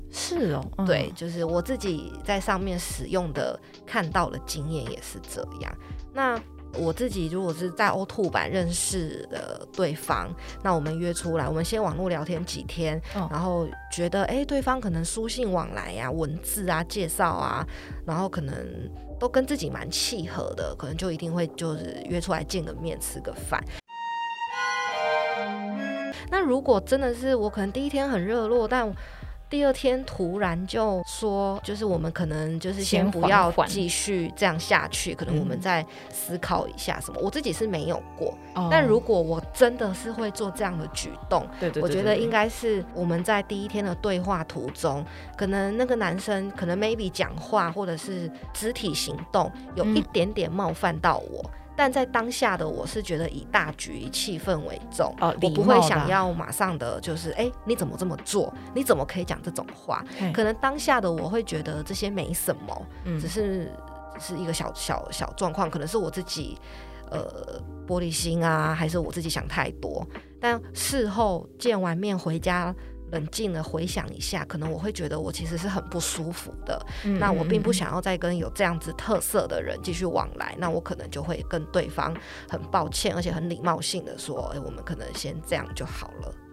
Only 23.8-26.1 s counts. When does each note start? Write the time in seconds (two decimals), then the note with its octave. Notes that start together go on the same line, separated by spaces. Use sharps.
23.90 A#5
24.51 B4 G#5 C6 F#6
24.89 A#4 D#5 F5 G5 C6
25.37 G#3
25.74 C#4 E5 G#6